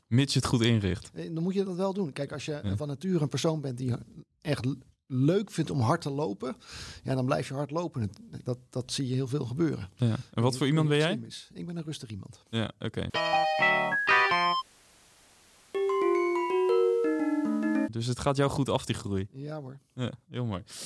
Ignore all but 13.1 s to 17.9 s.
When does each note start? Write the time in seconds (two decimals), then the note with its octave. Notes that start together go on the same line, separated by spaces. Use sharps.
13.16 E3 D#5
13.33 G5
13.59 D2 F#3 E5
13.92 G#6
14.09 F#4 G4 B4 D#5 F6 G6 A6
14.31 F3 C6
15.75 G4
15.89 C6
16.02 F4
16.15 C#7
16.35 B5
16.50 F#4
16.69 A#4
17.04 D#4
17.20 D4
17.45 A3
17.63 D#4
17.75 C#4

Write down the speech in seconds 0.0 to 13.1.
Mits je het goed inricht. Dan moet je dat wel doen. Kijk, als je ja. van nature een persoon bent die echt leuk vindt om hard te lopen, ja, dan blijf je hard lopen. Dat, dat zie je heel veel gebeuren. Ja. En wat voor iemand ben jij? Ik ben een rustig iemand. Ja, oké.